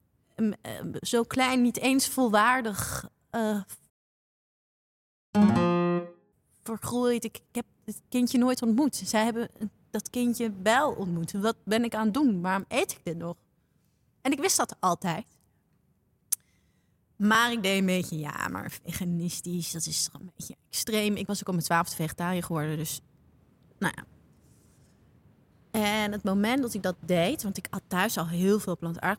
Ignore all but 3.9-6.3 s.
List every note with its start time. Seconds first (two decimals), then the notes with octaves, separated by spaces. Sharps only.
5.35 G#3
5.42 F#3
5.49 A#2
5.56 F3